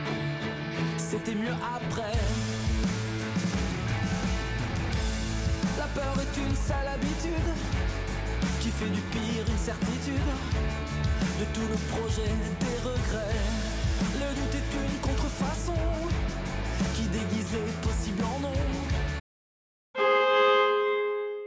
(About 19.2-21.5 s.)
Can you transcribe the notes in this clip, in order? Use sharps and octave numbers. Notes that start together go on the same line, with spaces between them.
G#4 C5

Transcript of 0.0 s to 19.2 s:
c'était mieux après. La peur est une sale habitude qui fait du pire une certitude. De tout le projet, des regrets. Le doute est une contrefaçon qui déguise les possibles en non.